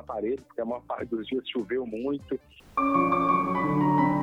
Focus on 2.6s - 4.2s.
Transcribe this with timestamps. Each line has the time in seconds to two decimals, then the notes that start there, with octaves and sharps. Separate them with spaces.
2.77 C#4 D6
2.94 F3 C#6
3.11 C#4 D6
3.29 F#3 C#6
3.47 F#3
3.55 B5
3.63 D3
3.81 F#3 A#5
3.98 C4 B5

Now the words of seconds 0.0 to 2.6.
parede, porque a maior parte dos dias choveu muito.